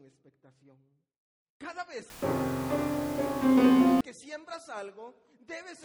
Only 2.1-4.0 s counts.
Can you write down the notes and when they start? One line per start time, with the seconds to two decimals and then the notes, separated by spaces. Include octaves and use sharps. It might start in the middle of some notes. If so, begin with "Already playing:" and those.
2.22 F2 C3 D#3 C#4
2.70 D4
3.18 C#4
3.42 C4
3.57 B3
3.64 C4
3.80 F4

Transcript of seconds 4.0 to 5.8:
que siembras algo, debes